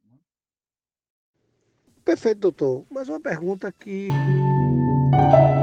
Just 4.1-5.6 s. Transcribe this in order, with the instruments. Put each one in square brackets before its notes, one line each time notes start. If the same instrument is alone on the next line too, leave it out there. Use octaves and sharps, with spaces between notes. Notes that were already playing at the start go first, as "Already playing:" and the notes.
Already playing: [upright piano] C#3 A5
F#3
E2
C#3
F#5
C#3 G5
E5